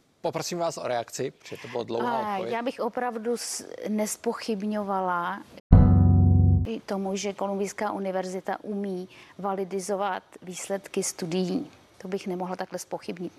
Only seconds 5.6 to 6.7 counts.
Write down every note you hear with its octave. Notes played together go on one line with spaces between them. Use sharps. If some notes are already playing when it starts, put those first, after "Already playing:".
C#2 F#2 E3 B3